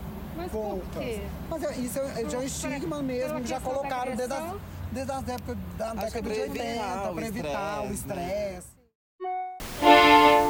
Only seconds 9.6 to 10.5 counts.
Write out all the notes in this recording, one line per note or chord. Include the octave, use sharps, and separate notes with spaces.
D4 F4 A4